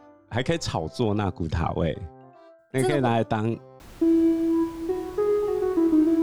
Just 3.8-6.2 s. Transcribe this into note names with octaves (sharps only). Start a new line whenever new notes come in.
E4
F#4
G#4
G#4
F#4
F#4
E4
D#4
E4